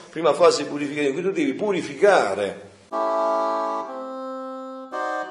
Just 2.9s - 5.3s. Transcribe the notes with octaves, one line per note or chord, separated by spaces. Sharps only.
A3 C#4 E4 G4
C4
D#4 F#4 C5 D5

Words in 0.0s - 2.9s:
Prima fase purificativa, in cui tu devi purificare